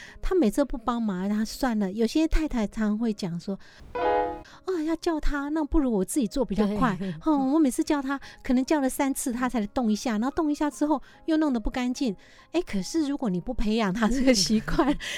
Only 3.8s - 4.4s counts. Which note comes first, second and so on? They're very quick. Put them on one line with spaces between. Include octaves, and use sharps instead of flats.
B4 F4 D#4 G#4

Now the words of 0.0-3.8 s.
他每次不帮忙，他算了。有些太太常会讲说，